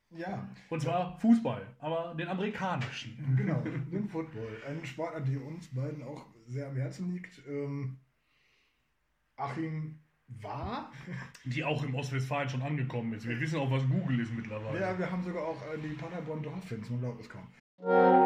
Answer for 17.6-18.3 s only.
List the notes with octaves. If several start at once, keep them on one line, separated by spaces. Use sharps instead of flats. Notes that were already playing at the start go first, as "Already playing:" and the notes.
F#3 C4 A#4